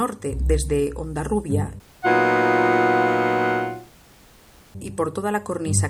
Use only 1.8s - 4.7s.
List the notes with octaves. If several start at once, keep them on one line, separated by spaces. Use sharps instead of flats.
A#2 F#3 B3 D#4 F4 F#5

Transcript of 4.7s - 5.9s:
y por toda la cornisa